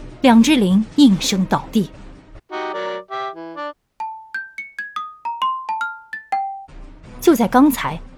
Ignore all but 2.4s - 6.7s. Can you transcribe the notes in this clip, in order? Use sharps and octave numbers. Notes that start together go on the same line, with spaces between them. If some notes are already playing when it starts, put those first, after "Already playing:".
D#4 F#4 G4
F#3 A#4 D5
G4 E5
E3
D4 D5
A5
G6
C#7
G#6
D#6
A#5
C6
A5
F6
A6
G5